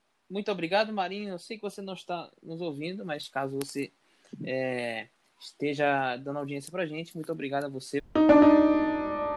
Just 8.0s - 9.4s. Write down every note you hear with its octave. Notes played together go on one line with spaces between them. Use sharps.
D#4
D4
D#4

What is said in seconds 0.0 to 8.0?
muito obrigado, Marinho. Eu sei que você não está nos ouvindo, mas caso você é, esteja dando audiência pra gente, muito obrigado a você.